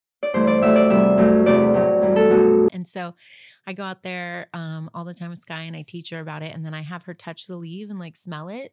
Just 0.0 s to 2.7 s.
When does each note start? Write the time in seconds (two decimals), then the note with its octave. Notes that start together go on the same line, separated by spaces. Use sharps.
0.23 D5
0.34 G2 E3 A3 C5
0.47 D5
0.61 A2 F#3 A3 E5
0.76 D5
0.90 E2 C3 G3 E5
1.18 F#2 F#3 A3
1.46 E2 C3 E3 A3 D5
1.74 A2 F#3 A3
2.02 F#2 E3 G3
2.16 A4
2.29 B2 F#3 A3 F#4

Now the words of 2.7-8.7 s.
And so I go out there um, all the time with Sky and I teach her about it. And then I have her touch the leaf and like smell it.